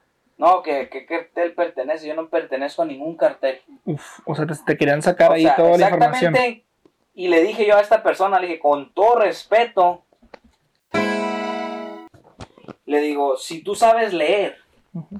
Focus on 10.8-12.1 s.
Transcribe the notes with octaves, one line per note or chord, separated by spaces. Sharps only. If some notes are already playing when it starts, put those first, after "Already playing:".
G#3 A#3 E4 C5 E5 F#5 B5 D7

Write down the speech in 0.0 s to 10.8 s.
No, que qué cartel pertenece. Yo no pertenezco a ningún cartel. Uf, o sea, te, querían sacar ahí toda la información. Y le dije yo a esta persona, le dije, con todo respeto,